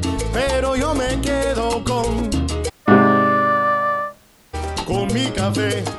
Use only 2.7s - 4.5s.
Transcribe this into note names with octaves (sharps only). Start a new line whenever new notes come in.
G#2 C3 D5